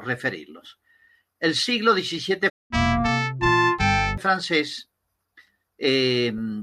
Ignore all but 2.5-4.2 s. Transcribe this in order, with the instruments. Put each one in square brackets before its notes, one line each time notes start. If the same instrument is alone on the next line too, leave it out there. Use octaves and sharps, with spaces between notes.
[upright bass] E1 A#1 [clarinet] A#3 [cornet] E4
[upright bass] C3 [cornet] A4
[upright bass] A#2 E3 [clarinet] F4 [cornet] A5
[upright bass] G1 G2 [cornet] A4 [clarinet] G5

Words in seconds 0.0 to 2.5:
referirlos. El siglo XVII